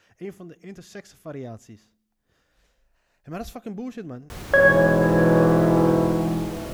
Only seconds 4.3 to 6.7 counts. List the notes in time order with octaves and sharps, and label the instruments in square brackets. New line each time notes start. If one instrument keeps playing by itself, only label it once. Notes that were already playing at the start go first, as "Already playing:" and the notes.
[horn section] G#2 B2 E3 [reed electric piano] C#5 G#6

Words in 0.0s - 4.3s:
een van de intersexe variaties. Maar dat is fucking bullshit, man.